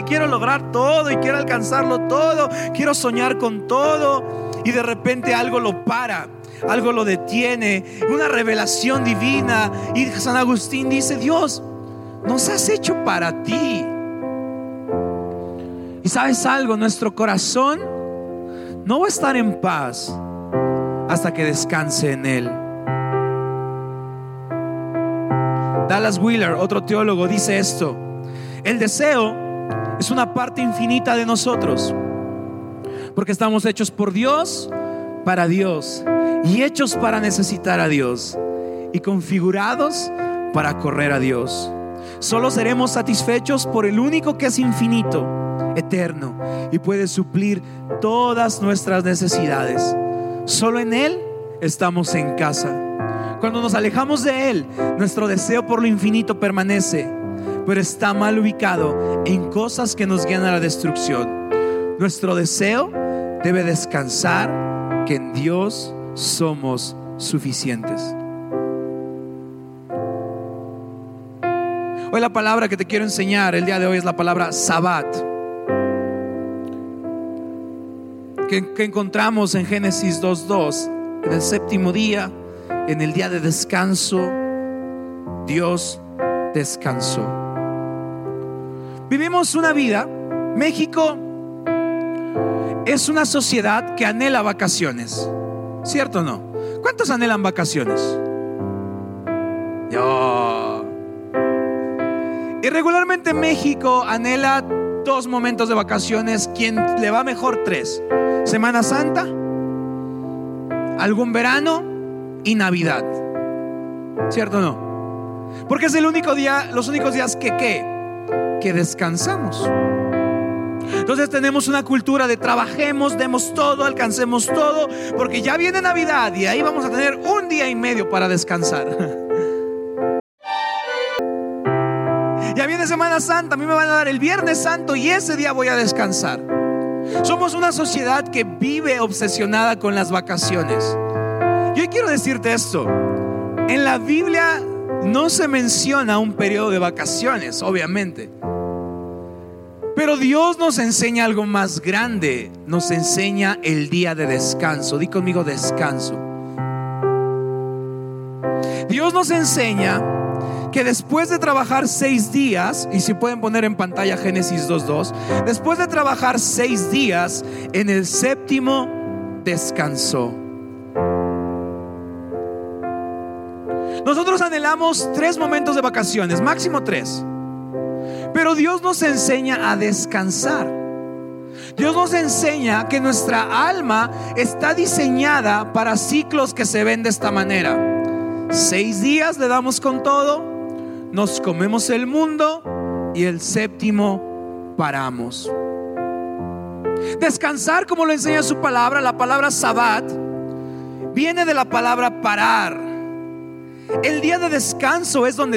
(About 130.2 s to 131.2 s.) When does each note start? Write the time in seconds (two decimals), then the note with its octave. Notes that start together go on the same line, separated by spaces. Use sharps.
130.45 D5 G5 A5 A#5
130.85 B4 C5 D5 F#6